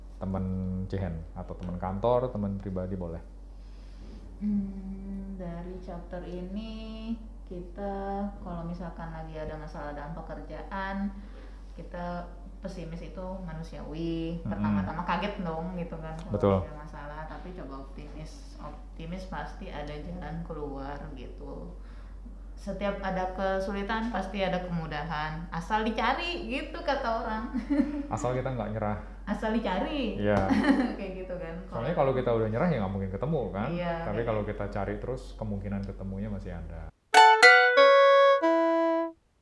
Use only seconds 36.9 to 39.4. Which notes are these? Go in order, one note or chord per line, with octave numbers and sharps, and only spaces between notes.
A4 F#5 A5
B4 F#5 F6
C#5
E4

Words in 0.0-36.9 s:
teman Cihen atau teman kantor, teman pribadi boleh. Hmm, dari chapter ini kita kalau misalkan lagi ada masalah dalam pekerjaan kita pesimis itu manusiawi Mm-mm. pertama-tama kaget dong gitu kan kalau Betul. ada masalah tapi coba optimis optimis pasti ada jalan keluar gitu setiap ada kesulitan pasti ada kemudahan asal dicari gitu kata orang Asal kita nggak nyerah. Asal dicari Iya. kayak gitu kan Soalnya kalau kita udah nyerah ya nggak mungkin ketemu kan. Iya, Tapi kalau kita cari terus kemungkinan ketemunya masih ada.